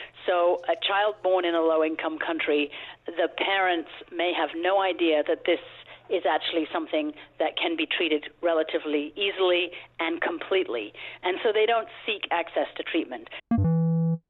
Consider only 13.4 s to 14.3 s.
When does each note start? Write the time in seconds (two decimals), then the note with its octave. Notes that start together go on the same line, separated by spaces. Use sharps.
13.51 A#3
13.58 G2
13.64 E3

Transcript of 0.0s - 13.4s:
So, a child born in a low income country, the parents may have no idea that this is actually something that can be treated relatively easily and completely. And so they don't seek access to treatment.